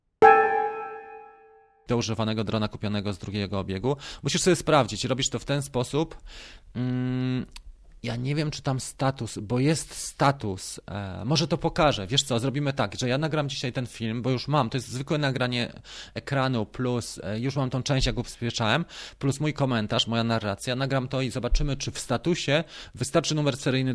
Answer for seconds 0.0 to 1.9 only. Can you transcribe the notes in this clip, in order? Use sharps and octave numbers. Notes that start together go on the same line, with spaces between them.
A4 G5 G#5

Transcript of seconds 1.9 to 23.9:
do używanego drona kupionego z drugiego obiegu? Musisz sobie sprawdzić. Robisz to w ten sposób. Ja nie wiem, czy tam status, bo jest status. E, może to pokażę. Wiesz co, zrobimy tak, że ja nagram dzisiaj ten film, bo już mam, to jest zwykłe nagranie ekranu, plus e, już mam tą część, jak ubezpieczałem, plus mój komentarz, moja narracja. Nagram to i zobaczymy, czy w statusie wystarczy numer seryjny